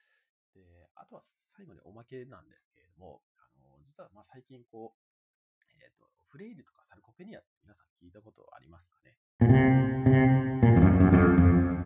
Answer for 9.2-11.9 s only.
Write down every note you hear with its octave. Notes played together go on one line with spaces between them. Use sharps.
A#2
C3
C3
A#2
F2
F#2
F#2
F2
F2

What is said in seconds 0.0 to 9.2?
で、あとは最後におまけなんですけれども、あの、実はまあ最近こう、えっ、ー、と、フレイルとかサルコペニアって皆さん聞いたことありますかね？